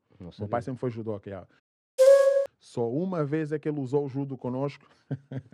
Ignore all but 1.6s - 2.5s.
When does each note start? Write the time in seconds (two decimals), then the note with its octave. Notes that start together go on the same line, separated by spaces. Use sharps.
1.99 C5
2.06 C#5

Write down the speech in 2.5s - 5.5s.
Só uma vez é que ele usou o judo conosco.